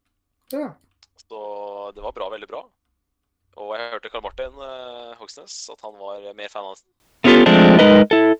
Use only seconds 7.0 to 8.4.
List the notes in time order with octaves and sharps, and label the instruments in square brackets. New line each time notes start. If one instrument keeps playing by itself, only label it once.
[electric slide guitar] A3 B3 C#4 F4 G4 A4
F3 G#3 A3 C4 D4
G#3 D#4 A#4 B4 D#5
E4 A4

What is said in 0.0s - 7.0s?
Ja. Så det var bra, veldig bra. Og jeg hørte Karl Martin uh, Hogsnes at han var mer fan av,